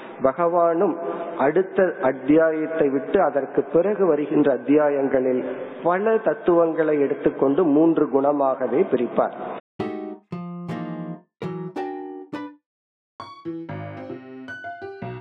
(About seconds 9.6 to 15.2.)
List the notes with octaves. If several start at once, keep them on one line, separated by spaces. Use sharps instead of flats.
G#3 A3 D#4 F#4 G4 A4
F3
E3 F3 G#3 A#3 D#4
E3 F#3 A#4
C#4 D4 F#4 A#4 G5 A5
D4 B4 B5
C#6
E3
G#1
C4
C3
F#6
F5
G4
B1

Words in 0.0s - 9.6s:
பகவானும் அடுத்த அத்தியாயத்தை விட்டு அதற்கு பிறகு வருகின்ற அத்தியாயங்களில் பல தத்துவங்களை எடுத்துக்கொண்டு மூன்று குணமாகவே பிரிப்பார்.